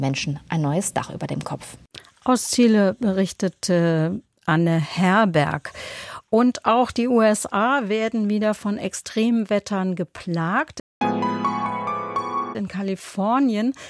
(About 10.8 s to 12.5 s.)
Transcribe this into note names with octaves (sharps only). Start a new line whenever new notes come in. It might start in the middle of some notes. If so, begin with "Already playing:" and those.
A2 F3 G#3 B3 G#5
B5
C#6
C#6
D6
C#6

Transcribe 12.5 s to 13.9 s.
In Kalifornien